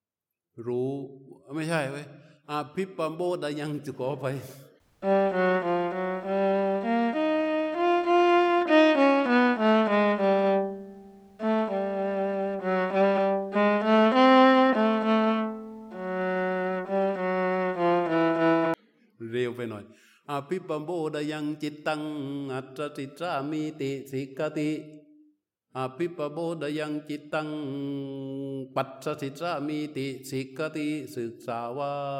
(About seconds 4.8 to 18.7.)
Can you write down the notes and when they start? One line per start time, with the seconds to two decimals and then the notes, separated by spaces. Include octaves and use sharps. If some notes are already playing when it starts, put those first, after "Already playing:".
5.04 G3
5.34 F#3
5.65 F3
5.94 F#3
6.26 G3
6.86 A#3
7.17 D#4
7.77 F4
8.07 F4
8.69 D#4
8.98 C#4
9.29 B3
9.60 A3
9.90 G#3
10.21 G3
11.41 A3
11.72 G3
12.62 F#3
12.94 G3
13.53 G#3
13.85 A3
14.15 C4
14.76 A3
15.05 A3
15.97 F#3
16.88 G3
17.19 F#3
17.78 F3
18.09 E3
18.39 E3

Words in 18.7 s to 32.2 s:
เร็วไปหน่อยอาภิปัมโบดายังจิตตังอัตติสามีติสิกขติอาภิปโบดายังจิตตังปัสสิสามีติสิกขติศึกษาว่า